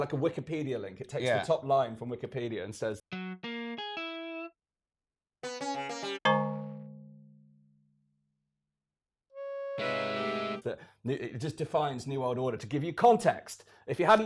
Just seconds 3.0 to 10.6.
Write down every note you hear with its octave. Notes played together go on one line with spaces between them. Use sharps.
F#3
A#3
G#4
E4
B3
C#4
C#3
A#3
G3
D3 G#3 C5 G#5 A#5 C#6
C#5
C3 G#3 D#4 F4 B4 E5
A3 G4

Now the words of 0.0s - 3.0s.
like a Wikipedia link. It takes yeah. the top line from Wikipedia and says